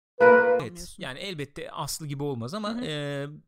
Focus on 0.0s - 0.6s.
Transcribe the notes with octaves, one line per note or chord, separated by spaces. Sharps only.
A#3 F4 A#4 B4